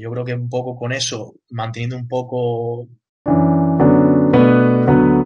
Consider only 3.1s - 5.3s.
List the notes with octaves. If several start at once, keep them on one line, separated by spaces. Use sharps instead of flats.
F#2 E3 D4
F#2 D3 F#3 B3 D4
B2 A3 B3 D4 B4
D2 D3 F#3 B3 B4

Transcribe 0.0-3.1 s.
Yo creo que un poco con eso, manteniendo un poco